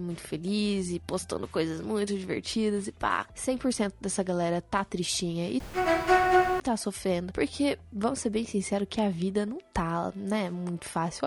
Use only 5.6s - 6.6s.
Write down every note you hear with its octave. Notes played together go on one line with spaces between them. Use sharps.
F#4
E4
F#4
F#4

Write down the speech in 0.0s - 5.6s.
muito feliz e postando coisas muito divertidas e pá, 100% dessa galera tá tristinha e